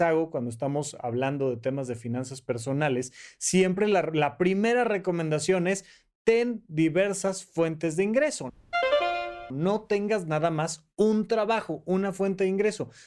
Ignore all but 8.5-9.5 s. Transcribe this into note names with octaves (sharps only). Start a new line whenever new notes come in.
F5
C5
D5
F4